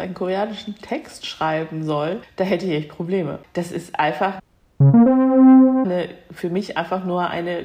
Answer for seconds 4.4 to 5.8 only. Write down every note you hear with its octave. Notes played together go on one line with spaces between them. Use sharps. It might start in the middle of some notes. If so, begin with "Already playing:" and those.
C#3
A#3
C4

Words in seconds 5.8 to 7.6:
eine, für mich einfach nur eine